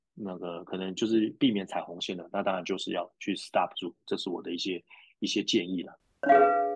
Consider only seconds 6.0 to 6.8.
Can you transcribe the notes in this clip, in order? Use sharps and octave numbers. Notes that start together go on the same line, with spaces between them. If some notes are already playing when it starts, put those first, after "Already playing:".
D4 G#4 B4 C#5 F5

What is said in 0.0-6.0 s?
那个可能就是避免踩红线的，那当然就是要去 stop 住。这是我的一些一些建议了。